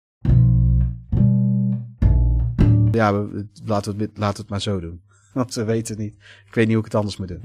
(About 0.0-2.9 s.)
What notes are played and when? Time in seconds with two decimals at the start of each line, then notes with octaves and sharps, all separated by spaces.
0.25 B1 F3
1.12 B2 G3
2.02 A#1 D#2
2.59 D1 D4